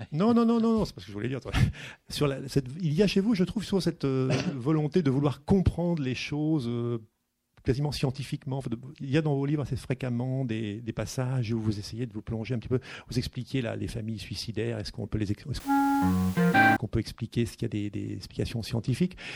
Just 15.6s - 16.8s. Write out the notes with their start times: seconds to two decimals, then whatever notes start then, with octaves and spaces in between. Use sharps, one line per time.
15.66 C#4
16.02 F#2
16.37 F3 A#4
16.54 A2 C#4 D#4 G5